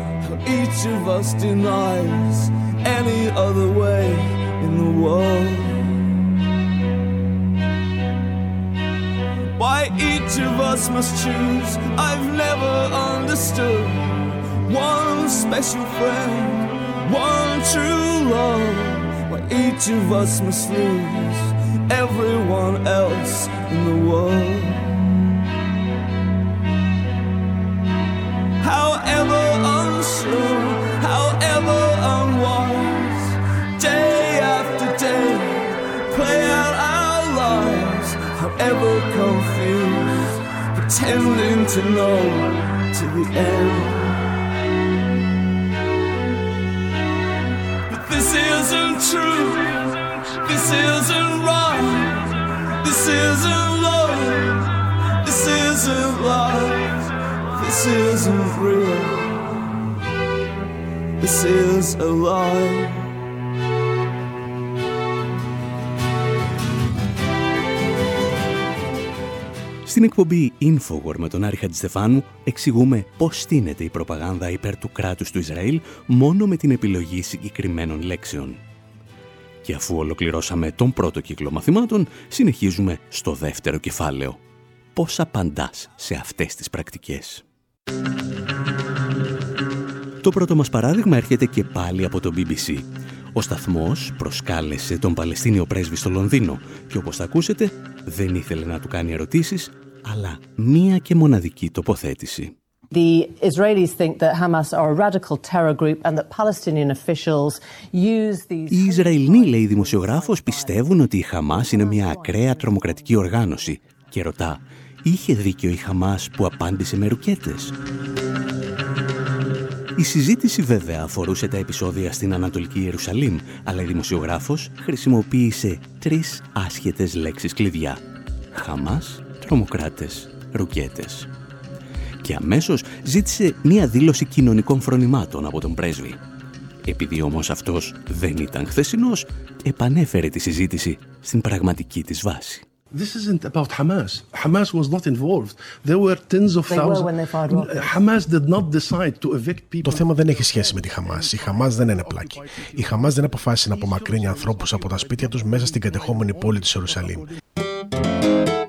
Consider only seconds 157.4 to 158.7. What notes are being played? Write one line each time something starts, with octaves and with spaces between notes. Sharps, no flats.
G3 G4
E2 C3
F2 A3 C#4
E3 G#3 C4 D#4
E4 A4 F#5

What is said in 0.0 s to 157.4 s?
How each of us denies any other way in the world. Why each of us must choose, I've never understood. One special friend, one true love. Why each of us must lose everyone else in the world. However unsure, however unwise, day after day, play out our lives, however confused, pretending to know to the end. But this isn't true, isn't right, this isn't love, this isn't life, this isn't real, this is a lie. Στην εκπομπή Infowar με τον Άρη Χατζηστεφάνου εξηγούμε πώς στείνεται η προπαγάνδα υπέρ του κράτους του Ισραήλ μόνο με την επιλογή συγκεκριμένων λέξεων. Και αφού ολοκληρώσαμε τον πρώτο κύκλο μαθημάτων, συνεχίζουμε στο δεύτερο κεφάλαιο. Πώς απαντάς σε αυτές τις πρακτικές; Το πρώτο μας παράδειγμα έρχεται και πάλι από το BBC. Ο σταθμός προσκάλεσε τον Παλαιστίνιο πρέσβη στο Λονδίνο και όπως θα ακούσετε δεν ήθελε να του κάνει ερωτήσεις, αλλά μία και μοναδική τοποθέτηση. The Israelis think that Hamas are a radical terror group and that Palestinian officials use these... Οι Ισραηλοί, λέει δημοσιογράφος, πιστεύουν ότι η Χαμάς είναι μια ακραία τρομοκρατική οργάνωση και ρωτά, είχε δίκιο η Χαμάς που απάντησε με ρουκέτες; Η συζήτηση βέβαια αφορούσε τα επεισόδια στην Ανατολική Ιερουσαλήμ, αλλά η δημοσιογράφος χρησιμοποίησε τρεις άσχετες λέξεις κλειδιά. Χαμάς, τρομοκράτες, ρουκέτες. Και αμέσως ζήτησε μία δήλωση κοινωνικών φρονημάτων από τον πρέσβη. Επειδή όμως αυτός δεν ήταν χθεσινός, επανέφερε τη συζήτηση στην πραγματική της βάση. This isn't about Hamas. Hamas was not involved. There were tens of thousands. Hamas did not decide to evict people. Το θέμα δεν έχει σχέση με τη Χαμάς. Η Χαμάς δεν είναι πλάκη. Η Χαμάς δεν αποφάσισε να απομακρύνει ανθρώπους από τα σπίτια τους μέσα στην κατεχόμενη πόλη της Ιερουσαλήμ.